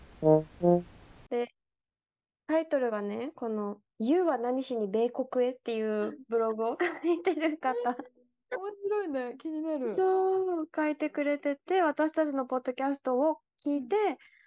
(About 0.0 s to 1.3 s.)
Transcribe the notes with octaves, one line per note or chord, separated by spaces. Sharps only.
D#3
F3